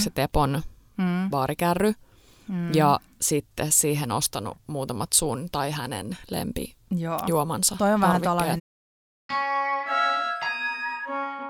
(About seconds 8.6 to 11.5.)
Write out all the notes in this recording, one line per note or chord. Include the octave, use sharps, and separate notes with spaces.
C#4 C#6
E5 F5 G#6
A#5 D#6
C#4 C#5